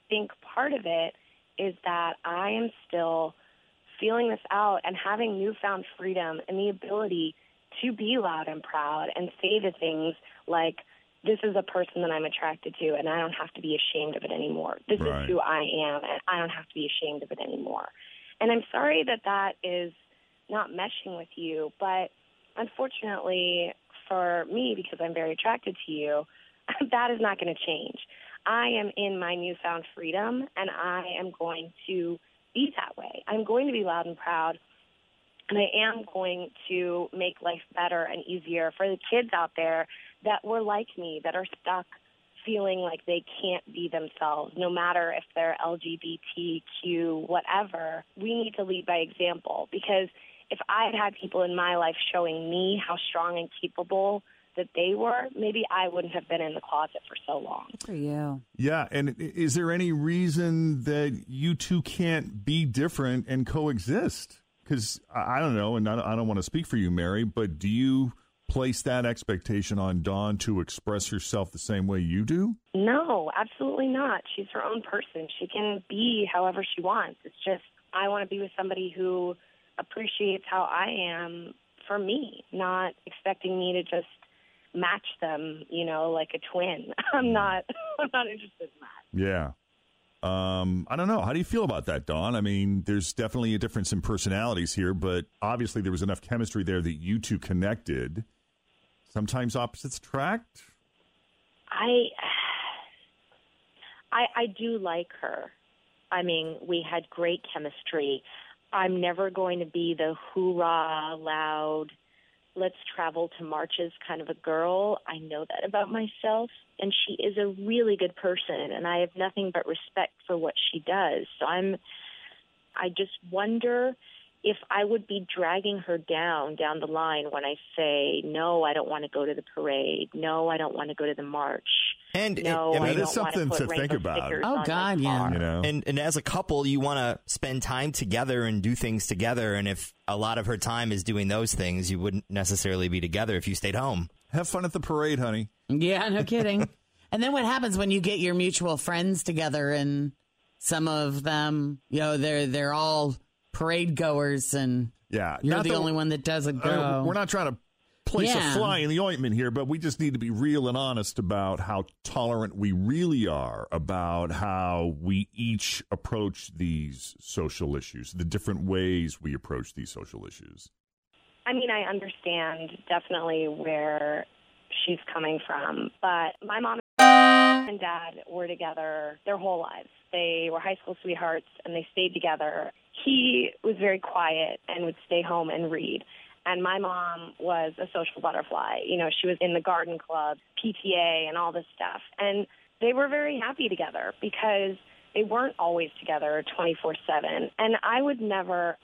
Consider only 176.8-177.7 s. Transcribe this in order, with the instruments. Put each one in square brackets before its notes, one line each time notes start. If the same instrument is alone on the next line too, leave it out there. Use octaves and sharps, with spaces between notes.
[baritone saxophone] C4 [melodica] D#5 [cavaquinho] F#5 G5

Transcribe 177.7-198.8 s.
and dad were together their whole lives. They were high school sweethearts and they stayed together. He was very quiet and would stay home and read. And my mom was a social butterfly. You know, she was in the garden club, PTA, and all this stuff. And they were very happy together because they weren't always together 24 7. And I would never,